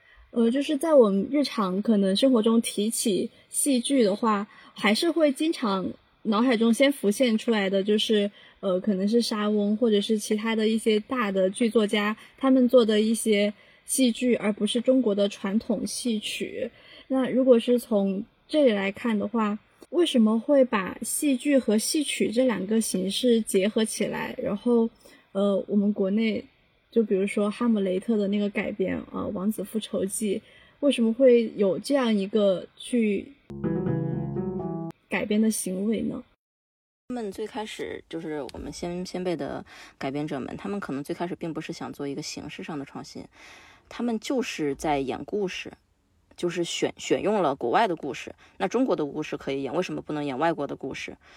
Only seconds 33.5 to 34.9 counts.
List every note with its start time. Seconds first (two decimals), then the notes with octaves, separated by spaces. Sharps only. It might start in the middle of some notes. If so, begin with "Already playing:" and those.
Already playing: C#2
33.64 E3 G3
33.75 F#3
33.86 C#3 E3
34.12 C#2
34.35 F#3 G3
34.59 E3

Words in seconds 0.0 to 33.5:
呃，就是在我们日常可能生活中提起戏剧的话，还是会经常脑海中先浮现出来的，就是呃，可能是沙翁或者是其他的一些大的剧作家他们做的一些。戏剧，而不是中国的传统戏曲。那如果是从这里来看的话，为什么会把戏剧和戏曲这两个形式结合起来？然后，呃，我们国内就比如说《哈姆雷特》的那个改编，呃，《王子复仇记》，为什么会有这样一个去